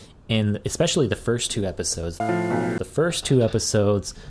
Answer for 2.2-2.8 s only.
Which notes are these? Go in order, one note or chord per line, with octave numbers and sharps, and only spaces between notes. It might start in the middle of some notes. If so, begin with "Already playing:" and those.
Already playing: A2 F5
F3
B1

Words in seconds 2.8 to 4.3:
The first two episodes